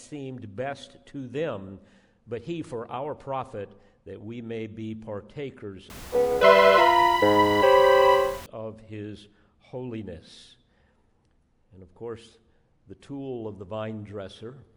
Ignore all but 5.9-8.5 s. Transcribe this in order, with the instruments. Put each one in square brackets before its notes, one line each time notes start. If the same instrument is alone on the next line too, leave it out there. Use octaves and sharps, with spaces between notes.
[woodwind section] C#2 B3
[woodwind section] G3 [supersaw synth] B4 E5 C6
[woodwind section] F4 F5 A#5 [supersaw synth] B5
[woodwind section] G#2
G4 C5 C#5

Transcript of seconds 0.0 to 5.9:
seemed best to them, but he for our profit that we may be partakers